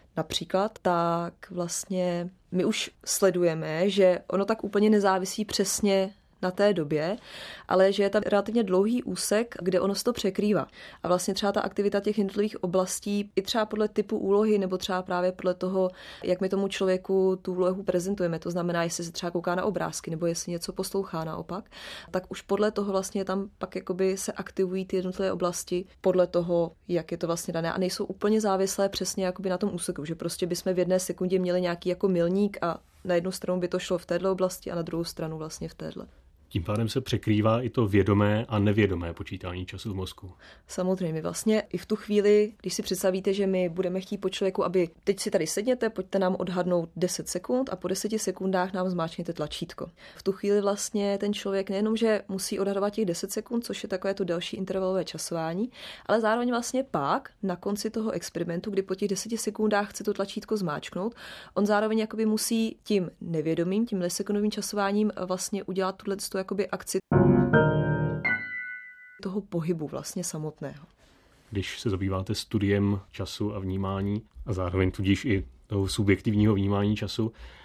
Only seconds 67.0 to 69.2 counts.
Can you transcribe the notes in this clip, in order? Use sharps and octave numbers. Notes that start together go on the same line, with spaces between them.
G1 C#2 F#2 B2
D#1 D3 A#4 D#5 F6 G6
F#6 B6 C7